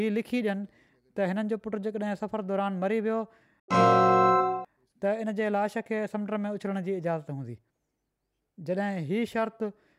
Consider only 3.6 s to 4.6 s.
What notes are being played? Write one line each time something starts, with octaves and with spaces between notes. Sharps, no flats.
F#2 A#2 A#3 F#4 C5 E6